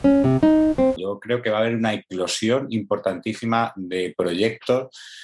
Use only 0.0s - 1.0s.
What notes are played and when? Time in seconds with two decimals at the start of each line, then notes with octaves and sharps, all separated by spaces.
0.04 C#4
0.24 C3
0.43 D#4
0.78 C4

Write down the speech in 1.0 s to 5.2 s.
Yo creo que va a haber una eclosión importantísima de proyectos